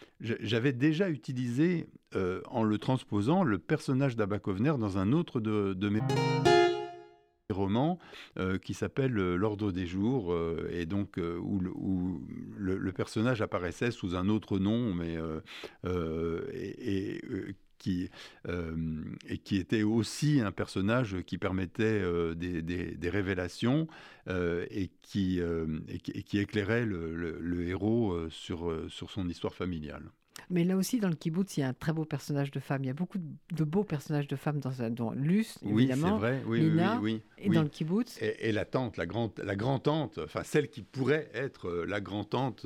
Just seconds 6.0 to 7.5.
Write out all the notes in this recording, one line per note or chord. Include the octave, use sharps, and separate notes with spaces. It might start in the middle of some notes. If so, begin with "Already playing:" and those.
Already playing: C3 D#3
G#4
F#4 A#4
F4 G#4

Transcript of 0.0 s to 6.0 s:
j'avais déjà utilisé euh, en le transposant le personnage d'Abakovner dans un autre de, mes